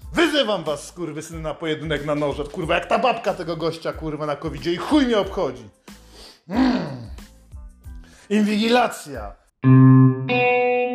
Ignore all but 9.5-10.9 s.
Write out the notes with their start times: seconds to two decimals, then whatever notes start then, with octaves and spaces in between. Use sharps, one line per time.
9.64 C3
10.29 B3